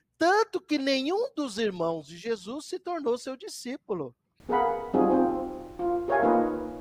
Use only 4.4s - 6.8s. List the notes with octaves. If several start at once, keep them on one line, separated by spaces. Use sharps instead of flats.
B3 G#4 A#4 F5 F#5 B5
G3 C4 D#4 F4 F#4 G#4
C4 F4 C5
F4
G4 A#4 C#5 E5 F5 G#5
A#3 D#4 F4 B4 C#5 D#5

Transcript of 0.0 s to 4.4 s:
Tanto que nenhum dos irmãos de Jesus se tornou seu discípulo.